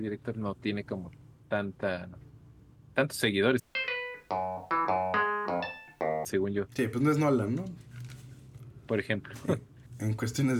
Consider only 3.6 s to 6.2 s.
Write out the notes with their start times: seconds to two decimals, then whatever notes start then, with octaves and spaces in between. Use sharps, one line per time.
3.75 C5
3.88 B4
4.31 F#2
4.71 E3
4.88 F#2
5.14 G#3
5.48 F2
5.62 A5
6.01 D#2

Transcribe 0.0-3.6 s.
director, no tiene como tanta tantos seguidores,